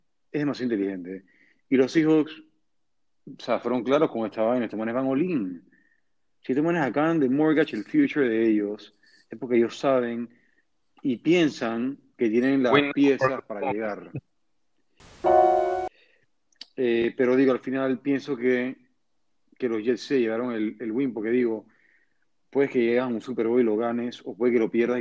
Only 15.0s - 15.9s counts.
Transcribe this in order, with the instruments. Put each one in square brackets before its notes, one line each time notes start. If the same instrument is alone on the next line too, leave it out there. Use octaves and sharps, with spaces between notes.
[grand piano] F4 F#4 C#5 D#5 F#5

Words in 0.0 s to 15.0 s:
es demasiado inteligente. Y los Seahawks, o sea, fueron claros con esta vaina, estos manes van all Si estos manes acaban de mortgage el future de ellos, es porque ellos saben y piensan que tienen las piezas para llegar.